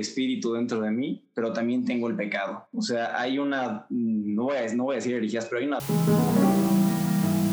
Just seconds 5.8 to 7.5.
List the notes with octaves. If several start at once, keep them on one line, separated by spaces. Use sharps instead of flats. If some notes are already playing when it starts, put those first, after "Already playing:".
Already playing: C#3
E3 G#3
G#2 G#3
B3
G3 A#3
C#4
G4
B3 E4
G3
A#3
A#3
G#2 E4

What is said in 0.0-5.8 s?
espíritu dentro de mí, pero también tengo el pecado. O sea, hay una, no voy a, no voy a decir herejías, pero hay una